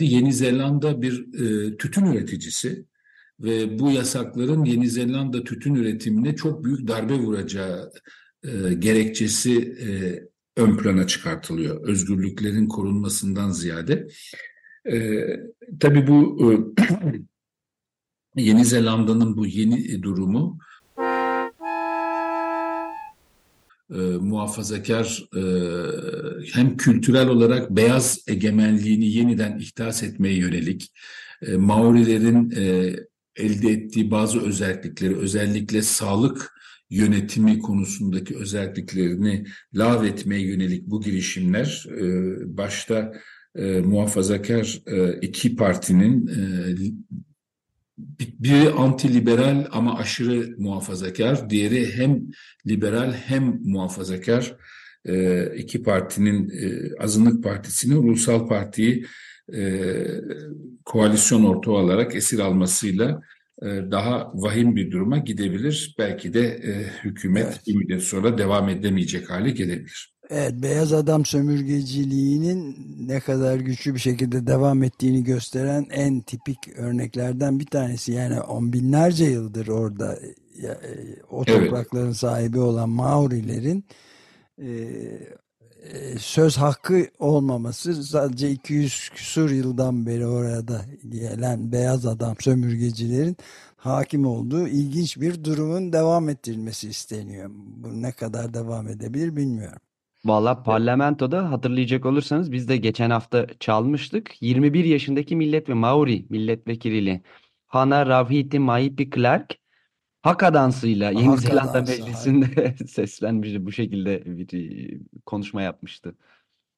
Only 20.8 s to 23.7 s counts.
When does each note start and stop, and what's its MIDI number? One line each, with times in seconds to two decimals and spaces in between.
20.99 21.43 60
20.99 21.46 65
20.99 21.46 70
20.99 21.46 79
21.62 22.92 64
21.62 23.07 80
21.62 23.07 81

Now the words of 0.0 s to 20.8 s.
Yeni Zelanda bir e, tütün üreticisi ve bu yasakların Yeni Zelanda tütün üretimine çok büyük darbe vuracağı e, gerekçesi e, ön plana çıkartılıyor. Özgürlüklerin korunmasından ziyade. E, tabii bu e, Yeni Zelanda'nın bu yeni durumu